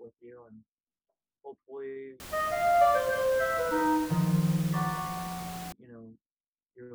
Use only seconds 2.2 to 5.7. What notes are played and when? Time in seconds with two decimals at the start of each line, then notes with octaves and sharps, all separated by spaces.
2.33 D#5
2.52 F5
2.81 D5
2.95 C5
3.12 C5
3.40 E5
3.59 B4
3.72 D#4
4.09 D#3 F3
4.72 F#5 A#5 C#6 D6 A6 B6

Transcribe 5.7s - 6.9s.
you know, your